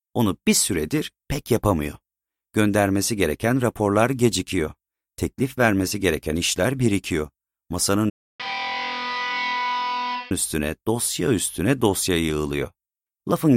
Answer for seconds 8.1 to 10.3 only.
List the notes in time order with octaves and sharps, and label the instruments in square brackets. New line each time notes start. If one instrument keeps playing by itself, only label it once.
[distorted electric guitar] B3 G5